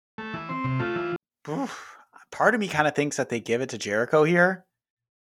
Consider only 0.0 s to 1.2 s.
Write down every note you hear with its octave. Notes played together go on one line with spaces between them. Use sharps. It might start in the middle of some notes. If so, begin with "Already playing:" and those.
A3
E3
C4
C3
A3 F4
E3